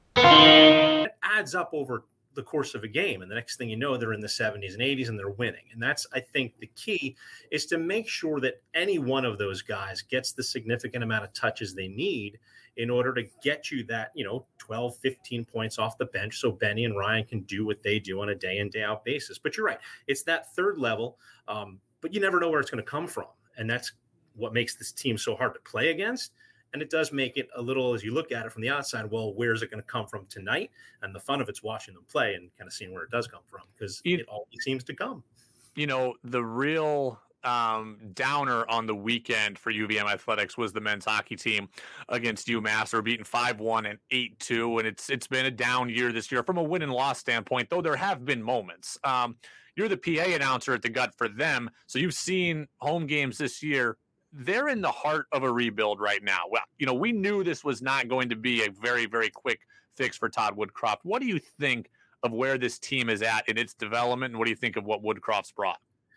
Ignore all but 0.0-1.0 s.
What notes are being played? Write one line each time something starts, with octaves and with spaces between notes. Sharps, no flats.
B3
F4
D#3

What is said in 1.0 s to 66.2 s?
it adds up over the course of a game. And the next thing you know, they're in the 70s and 80s and they're winning. And that's, I think, the key is to make sure that any one of those guys gets the significant amount of touches they need in order to get you that, you know, 12, 15 points off the bench so Benny and Ryan can do what they do on a day in, day out basis. But you're right. It's that third level, um, but you never know where it's going to come from. And that's what makes this team so hard to play against. And it does make it a little, as you look at it from the outside, well, where's it going to come from tonight? And the fun of it's watching them play and kind of seeing where it does come from because it always seems to come. You know, the real um, downer on the weekend for UVM athletics was the men's hockey team against UMass. They're beaten five one and eight two, and it's it's been a down year this year from a win and loss standpoint. Though there have been moments. Um, you're the PA announcer at the gut for them, so you've seen home games this year they're in the heart of a rebuild right now. Well, you know, we knew this was not going to be a very, very quick fix for Todd Woodcroft. What do you think of where this team is at in its development, and what do you think of what Woodcroft's brought?